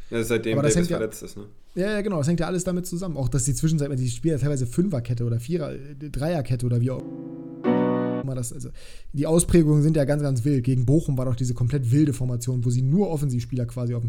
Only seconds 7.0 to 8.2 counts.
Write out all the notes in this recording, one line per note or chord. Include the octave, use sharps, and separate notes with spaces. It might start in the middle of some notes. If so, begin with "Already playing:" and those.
Already playing: C#3 E3 C4
B2 F#3 B3 D4 F#4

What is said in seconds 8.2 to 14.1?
immer das, also die Ausprägungen sind ja ganz, ganz wild. Gegen Bochum war doch diese komplett wilde Formation, wo sie nur Offensivspieler quasi auf dem